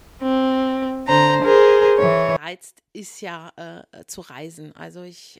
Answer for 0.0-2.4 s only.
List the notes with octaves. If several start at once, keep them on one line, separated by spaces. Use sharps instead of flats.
C4
D3 C5 A#5
G#4 A#4 C5
E3 C#5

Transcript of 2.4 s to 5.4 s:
reizt, ist ja äh, zu reisen. Also ich